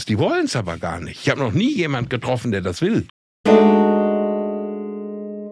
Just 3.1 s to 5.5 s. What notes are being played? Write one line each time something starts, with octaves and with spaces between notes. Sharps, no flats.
G#3 A3 D4 D#4 F#4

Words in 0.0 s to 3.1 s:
Die wollen es aber gar nicht. Ich habe noch nie jemand getroffen, der das will.